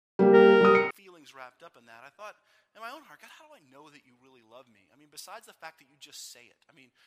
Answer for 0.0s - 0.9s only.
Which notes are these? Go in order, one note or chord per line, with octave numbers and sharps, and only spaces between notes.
G3 A#3 G4
A#4
G3 D#6
C#7